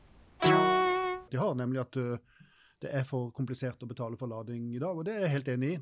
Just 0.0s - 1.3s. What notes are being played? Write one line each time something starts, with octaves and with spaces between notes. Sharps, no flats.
D#3 F#3 E4 F#4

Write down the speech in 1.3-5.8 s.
at de har, nemlig at uh, det er for komplisert å betale for lading i dag. Og det er jeg helt enig i.